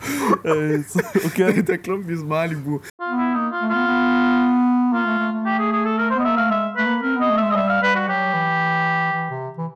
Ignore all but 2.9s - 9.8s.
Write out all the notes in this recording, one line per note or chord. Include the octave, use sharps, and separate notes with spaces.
F4
B3
E4
A#3 D#4
F4
A3
B3 F4
B3
A#3 F4
A3
A3
A3
G4
G#4
G#4
A4
A#4
C5
B3 D#5
A#3 E5
A3 F5
G#3 E5
A3 B4
A#3
C4 A#4
B3 D#5
A3
E5
G#3
D#5
G3 E5
F5
G3 B4
F#4
F#3 G4
E3
E3
C3
E3